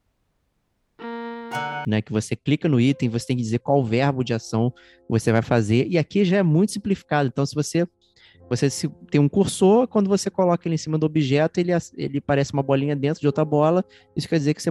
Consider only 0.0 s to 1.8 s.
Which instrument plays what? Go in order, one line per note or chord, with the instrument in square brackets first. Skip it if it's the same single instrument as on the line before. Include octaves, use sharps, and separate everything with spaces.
[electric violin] A#3
[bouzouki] D3 G#5 A#5 [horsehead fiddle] F#5